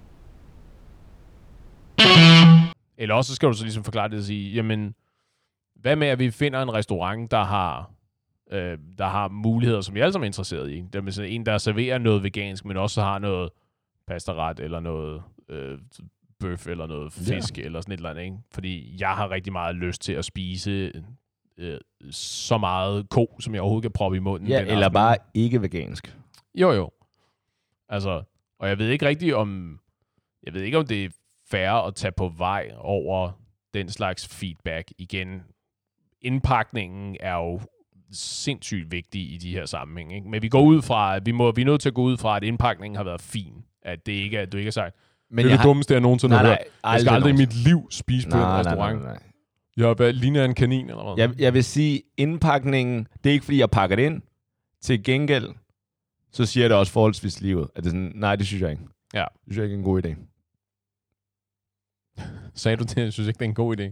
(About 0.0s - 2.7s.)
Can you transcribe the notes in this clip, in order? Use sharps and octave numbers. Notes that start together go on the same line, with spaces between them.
A3
F#3
F#4
E3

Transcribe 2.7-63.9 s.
Eller også så skal du så ligesom forklare det og sige, jamen, hvad med, at vi finder en restaurant, der har, øh, der har muligheder, som vi alle sammen er interesseret i. Det er med sådan en, der serverer noget vegansk, men også har noget pastaret, eller noget øh, bøf, eller noget fisk, eller sådan et eller andet. Ikke? Fordi jeg har rigtig meget lyst til at spise øh, så meget ko, som jeg overhovedet kan proppe i munden. Ja, eller aften. bare ikke vegansk. Jo, jo. Altså, og jeg ved ikke rigtig om, jeg ved ikke om det er fair at tage på vej over den slags feedback igen. Indpakningen er jo sindssygt vigtig i de her sammenhæng. Ikke? Men vi går ud fra, at vi, må, vi er nødt til at gå ud fra, at indpakningen har været fin. At det ikke er, at du ikke har sagt, Men det er det dummeste, jeg nogensinde Nej, har nej, hørt. Jeg skal aldrig i mit liv spise på en nej, nej, restaurant. nej, nej. Jeg ligner en kanin, eller hvad? Jeg, jeg vil sige, indpakningen, det er ikke fordi, jeg pakker det ind. Til gengæld, så siger jeg det også forholdsvis livet. At det er sådan, nej, det synes jeg ikke. Ja. Det synes jeg ikke er en god idé. Sagde du det? Jeg synes ikke, det er en god idé.